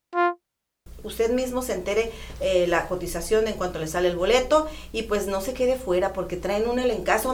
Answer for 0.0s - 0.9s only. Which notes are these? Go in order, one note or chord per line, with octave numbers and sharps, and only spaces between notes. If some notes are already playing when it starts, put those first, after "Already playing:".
F4